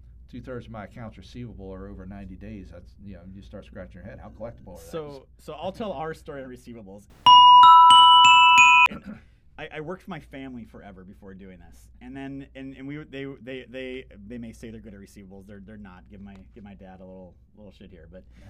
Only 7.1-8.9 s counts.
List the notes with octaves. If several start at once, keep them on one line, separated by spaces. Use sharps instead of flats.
B5
E6
F#7
E7
D#7